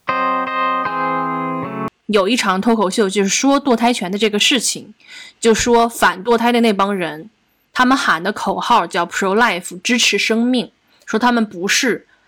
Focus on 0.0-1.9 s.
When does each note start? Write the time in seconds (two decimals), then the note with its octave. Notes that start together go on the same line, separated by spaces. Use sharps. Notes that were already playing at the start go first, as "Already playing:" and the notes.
0.09 F#3 C4 C5 D#5
0.47 C5 D#5
0.85 E3 C4 G#4 C5
1.62 C#3 F#3 A3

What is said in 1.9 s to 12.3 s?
有一场脱口秀，就是说堕胎权的这个事情，就说反堕胎的那帮人，他们喊的口号叫 pro life，支持生命，说他们不是